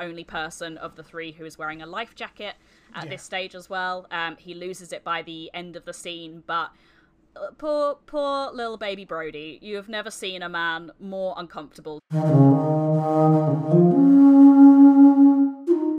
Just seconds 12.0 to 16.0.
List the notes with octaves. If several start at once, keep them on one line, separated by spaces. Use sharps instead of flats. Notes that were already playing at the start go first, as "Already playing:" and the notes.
D#3
D#3
C#3
D#3
D#3
D#3
C#3
D#3
F3
C#4
F4
D#4